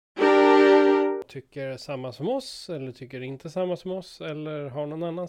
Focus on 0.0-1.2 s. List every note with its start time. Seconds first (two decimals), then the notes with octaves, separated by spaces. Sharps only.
0.18 D4 G4 A#4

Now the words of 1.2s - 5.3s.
tycker samma som oss eller tycker inte samma som oss eller har någon annan